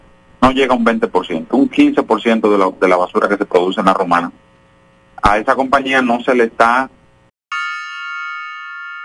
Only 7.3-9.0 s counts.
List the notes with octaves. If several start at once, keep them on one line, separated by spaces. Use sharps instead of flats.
C#6 D#6 F6 A6 C#7 F7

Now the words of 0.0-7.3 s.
no llega a un 20%, un 15% de la, de la basura que se produce en la romana. A esa compañía no se le está